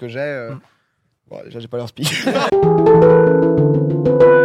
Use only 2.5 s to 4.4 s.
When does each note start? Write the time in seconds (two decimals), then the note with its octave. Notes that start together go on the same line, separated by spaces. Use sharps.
2.52 G4
2.63 E3 G#4
2.78 E4
2.86 A4
2.94 E3
3.02 B4
3.10 E3 A#4
3.27 C#4
3.42 E4
3.58 D3
3.74 C4
3.90 F4
4.05 C4 B4
4.20 F4 B4